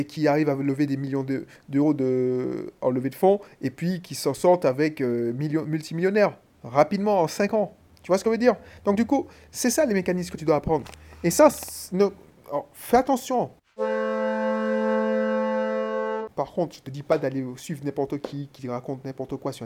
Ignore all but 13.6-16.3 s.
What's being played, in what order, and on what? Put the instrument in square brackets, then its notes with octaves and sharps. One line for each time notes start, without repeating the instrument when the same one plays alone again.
[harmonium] A3 [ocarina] C5